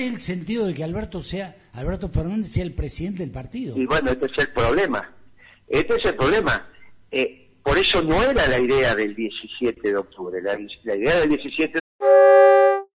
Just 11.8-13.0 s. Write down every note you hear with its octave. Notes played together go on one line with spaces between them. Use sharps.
G4 C#5